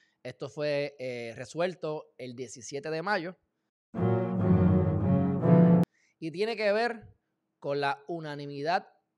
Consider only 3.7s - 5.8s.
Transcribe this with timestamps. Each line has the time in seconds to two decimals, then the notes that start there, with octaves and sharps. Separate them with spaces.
3.95 A#2 F#3
4.36 G#1 F#2 A2 D#3 F3 F#3
4.97 G#2 C#3 F#3
5.40 G#2 B2 D3 E3 F3